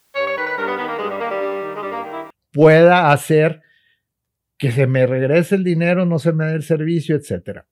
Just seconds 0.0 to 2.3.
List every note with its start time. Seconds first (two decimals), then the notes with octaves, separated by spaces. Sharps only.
0.16 G2 C#5
0.27 C#5
0.37 D#3 B4
0.47 B4
0.57 G2 A#4
0.68 B3
0.78 D#3 B3
0.88 A#3
0.99 G2 G#3
1.09 G3
1.19 D#3 A#3
1.30 G3
1.40 G2
1.61 D#3
1.76 G#3
1.81 G2 G3
1.92 A#3
2.02 D#3
2.13 E4